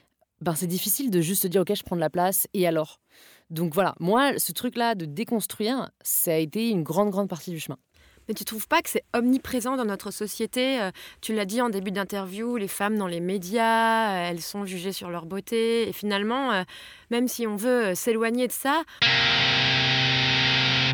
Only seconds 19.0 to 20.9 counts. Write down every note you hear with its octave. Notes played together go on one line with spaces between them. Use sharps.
C3 A#3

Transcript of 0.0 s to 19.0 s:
ben c'est difficile de juste se dire ok je prends de la place et alors? Donc voilà, moi ce truc-là de déconstruire, ça a été une grande grande partie du chemin. Mais tu trouves pas que c'est omniprésent dans notre société euh, Tu l'as dit en début d'interview, les femmes dans les médias, euh, elles sont jugées sur leur beauté. Et finalement, euh, même si on veut s'éloigner de ça,